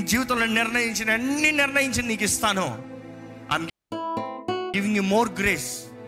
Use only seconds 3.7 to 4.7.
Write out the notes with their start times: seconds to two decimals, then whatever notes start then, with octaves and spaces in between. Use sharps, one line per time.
3.92 E4
4.17 C4
4.48 F#4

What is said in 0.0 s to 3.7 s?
జీవితంలో నిర్ణయించిన అన్ని నిర్ణయించి నీకు ఇస్తాను. I'm